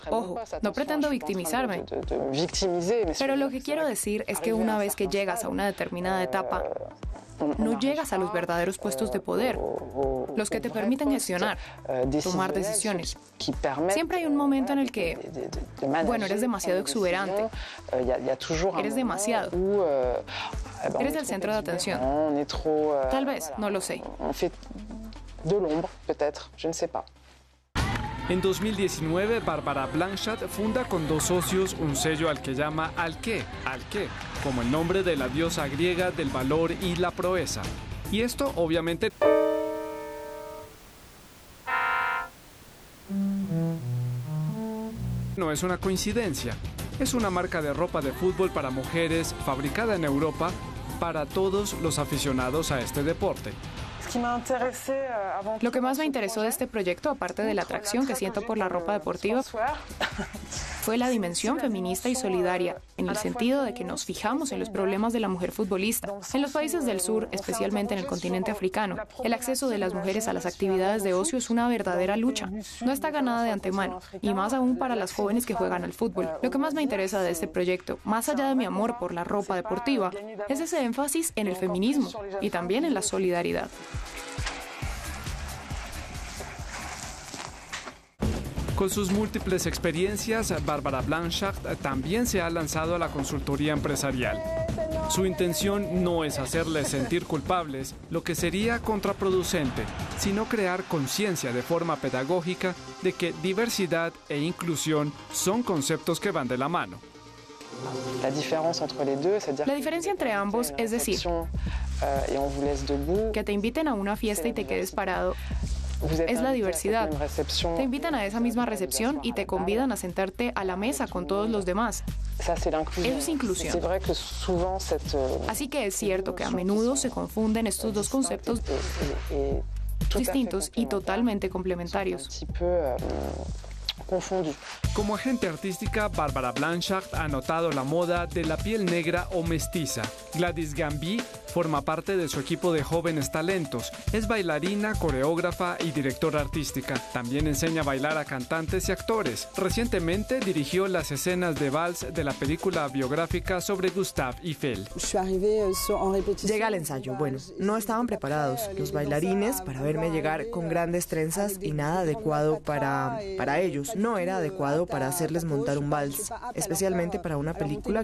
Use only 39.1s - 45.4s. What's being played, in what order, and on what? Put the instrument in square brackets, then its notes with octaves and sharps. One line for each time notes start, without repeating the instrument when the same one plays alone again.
[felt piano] D#4 A4 D5
[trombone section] B3 C4 F4 A#4
[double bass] G3
E3
B2
D#3
A3
B1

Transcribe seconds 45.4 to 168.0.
no es una coincidencia. Es una marca de ropa de fútbol para mujeres fabricada en Europa para todos los aficionados a este deporte. Lo que más me interesó de este proyecto, aparte de la atracción que siento por la ropa deportiva, fue la dimensión feminista y solidaria, en el sentido de que nos fijamos en los problemas de la mujer futbolista. En los países del sur, especialmente en el continente africano, el acceso de las mujeres a las actividades de ocio es una verdadera lucha. No está ganada de antemano, y más aún para las jóvenes que juegan al fútbol. Lo que más me interesa de este proyecto, más allá de mi amor por la ropa deportiva, es ese énfasis en el feminismo y también en la solidaridad. Con sus múltiples experiencias, Bárbara Blanchard también se ha lanzado a la consultoría empresarial. Su intención no es hacerles sentir culpables, lo que sería contraproducente, sino crear conciencia de forma pedagógica de que diversidad e inclusión son conceptos que van de la mano. La diferencia entre ambos es decir, que te inviten a una fiesta y te quedes parado es la diversidad. Te invitan a esa misma recepción y te convidan a sentarte a la mesa con todos los demás. Eso es inclusión. Así que es cierto que a menudo se confunden estos dos conceptos distintos y totalmente complementarios. Como agente artística, Bárbara Blanchard ha notado la moda de la piel negra o mestiza. Gladys Gambi forma parte de su equipo de jóvenes talentos. Es bailarina, coreógrafa y directora artística. También enseña a bailar a cantantes y actores. Recientemente dirigió las escenas de vals de la película biográfica sobre Gustave Eiffel. Llega al ensayo. Bueno, no estaban preparados los bailarines para verme llegar con grandes trenzas y nada adecuado para, para ellos. No era adecuado para hacerles montar un vals, especialmente para una película